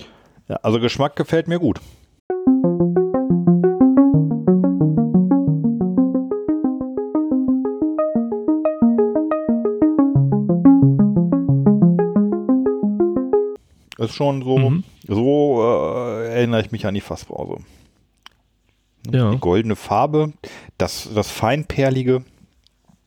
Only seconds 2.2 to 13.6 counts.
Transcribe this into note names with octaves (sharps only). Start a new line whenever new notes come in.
F#4
C4
F3
F3
F#4
C4
F3
F3
F#4
C4
C#4
D#3
A#3
F#3
C#4
D#3
A#3
F#3
C#4
D#3
A#3
F#3
C4
C4
G#4
D#4
C4
C4
G#4
D#4
C4
C4
G#4
D#4
D#5
A#3
G#4
D#4
D#5
A#3
G#4
D#4
D#5
A#3
G#4
D#4
C#4
C#3
G#3
F3
C#4
C#3
G#3
F3
C#4
C#3
G#3
F3
G#4
G#3
F4
C4
G#4
G#3
F4
C4
G#4